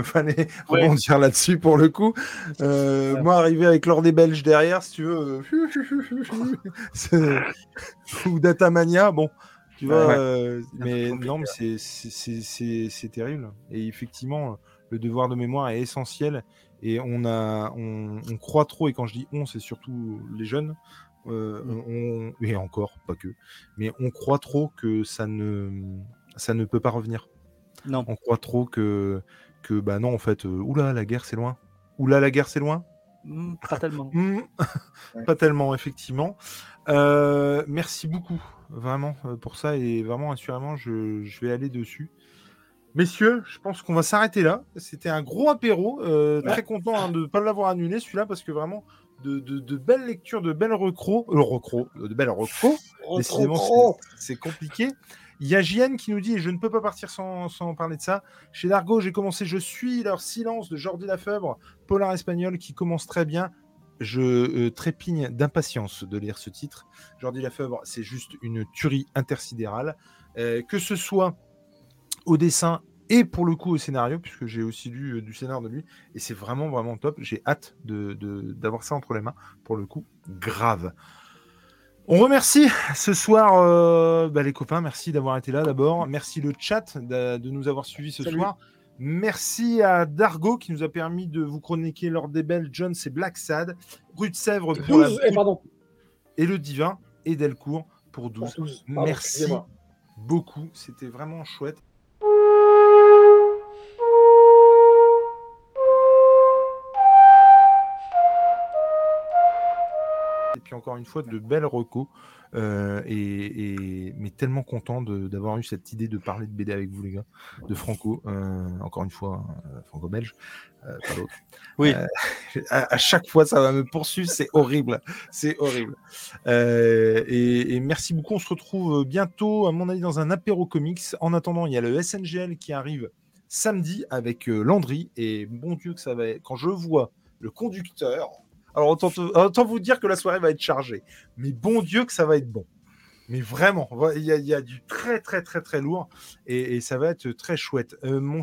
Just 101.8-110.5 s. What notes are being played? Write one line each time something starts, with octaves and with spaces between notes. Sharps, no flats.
G#4
A#4
C5
G5
F5
D#5
F5
D#5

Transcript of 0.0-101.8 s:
fallait Ouais. rebondir là-dessus pour le coup. Euh, Ouais. Moi, arrivé avec l'or des Belges derrière, si tu veux, euh, ou Datamania, bon, tu vois. Ouais. euh, mais non, mais c'est- c'est- c'est c'est- c'est terrible. Et effectivement, le devoir de mémoire est essentiel. Et on a, on, on croit trop. Et quand je dis on, c'est surtout les jeunes. euh, on, et encore, pas que, mais on croit trop que ça ne, ça ne peut pas revenir Non. on croit trop que, que bah non, en fait, euh, oula, la guerre c'est loin. Oula, la guerre c'est loin. Hmm, pas tellement. Hmm, Pas tellement, effectivement. Euh, merci beaucoup, vraiment, euh, pour ça. Et vraiment, assurément, je, je vais aller dessus. Messieurs, je pense qu'on va s'arrêter là. C'était un gros apéro. euh, Très content hein, de ne pas l'avoir annulé, celui-là, parce que vraiment, de, de, de belles lectures, de belles recros. Euh, recros, de belles recros. Décidément, c'est- c'est compliqué. Il y a JN qui nous dit, et je ne peux pas partir sans, parler de ça, chez Dargo, j'ai commencé Je suis leur silence de Jordi Lafeuvre, polar espagnol, qui commence très bien. Je euh, trépigne d'impatience de lire ce titre. Jordi Lafeuvre, c'est juste une tuerie intersidérale. Euh, que ce soit au dessin et pour le coup au scénario, puisque j'ai aussi lu euh, du scénario de lui, et c'est vraiment, vraiment top. J'ai hâte d'avoir ça entre les mains, pour le coup, grave. On remercie ce soir euh, bah, les copains, merci d'avoir été là d'abord. Merci le chat de, de nous avoir suivis ce Salut. soir. Merci à Dargo qui nous a permis de vous chroniquer Lord des Belles, John, c'est Black Sad, Rue de Sèvres pour la 12, et pardon, et le divin et Delcourt pour 12. pour 12. Pardon, Merci beaucoup, c'était vraiment chouette